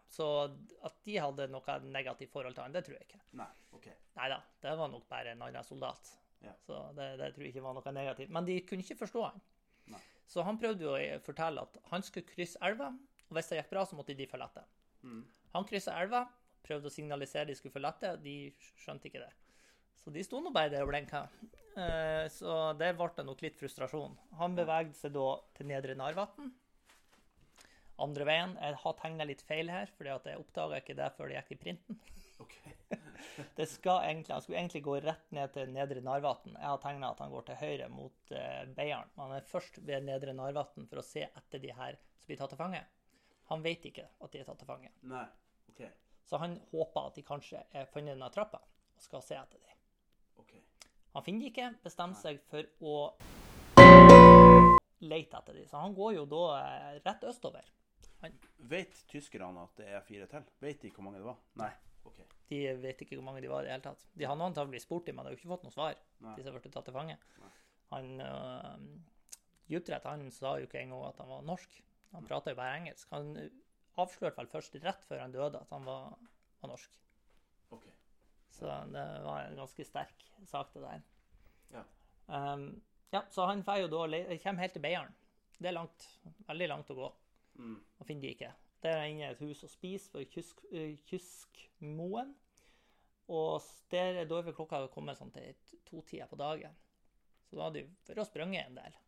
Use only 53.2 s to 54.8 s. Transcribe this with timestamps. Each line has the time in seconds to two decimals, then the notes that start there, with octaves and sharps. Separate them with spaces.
53.77 A#1 G3 C4 C#4 C6 B6
54.09 C#4 B4